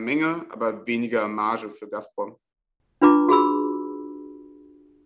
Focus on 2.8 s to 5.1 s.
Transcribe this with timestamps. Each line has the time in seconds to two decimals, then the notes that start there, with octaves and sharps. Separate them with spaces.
3.02 D4 F4 B4 A#5 D6
3.29 F#4 G#4 B5 E6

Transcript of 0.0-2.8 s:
Menge, aber weniger Marge für Gazprom.